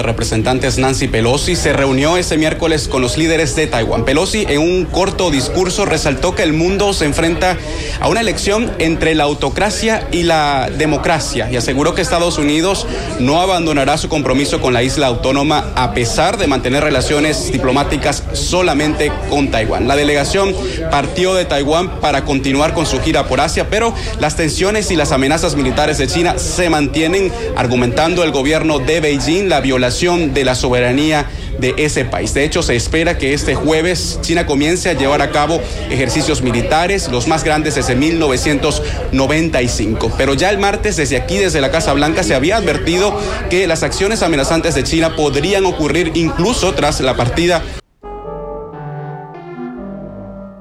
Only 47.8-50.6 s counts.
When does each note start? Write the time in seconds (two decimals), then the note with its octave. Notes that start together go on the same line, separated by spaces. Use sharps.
48.03 F#1 G#4
48.25 E3 A4 D5
48.73 D3 G4 F#5 A5
49.34 F4
49.55 B3 G4
49.77 G#1 G3 D#5